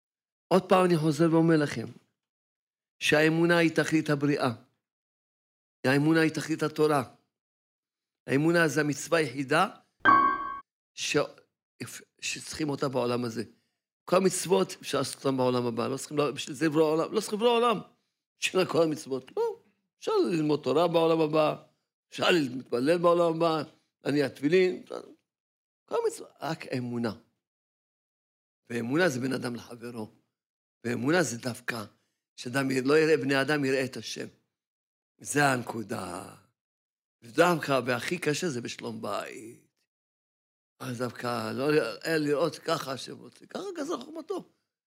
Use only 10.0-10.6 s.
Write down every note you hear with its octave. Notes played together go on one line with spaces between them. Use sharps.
C6 C#6 G6